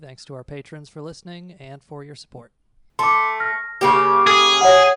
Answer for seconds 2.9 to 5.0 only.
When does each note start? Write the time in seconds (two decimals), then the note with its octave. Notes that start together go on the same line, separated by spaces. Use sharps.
2.99 A3 C6 D6
3.40 F6 A#6
3.81 C#3 A#3 G4
4.27 G#4 A4
4.61 C#5 E5 F#5